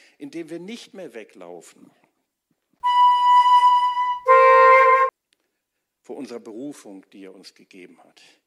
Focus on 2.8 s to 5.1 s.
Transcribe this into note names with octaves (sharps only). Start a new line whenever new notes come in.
B5
A#4 C5